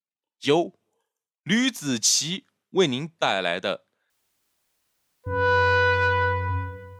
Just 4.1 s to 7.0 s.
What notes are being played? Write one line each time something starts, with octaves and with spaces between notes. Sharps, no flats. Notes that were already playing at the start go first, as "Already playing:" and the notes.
F#2 B4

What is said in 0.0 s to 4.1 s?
由吕子奇为您带来的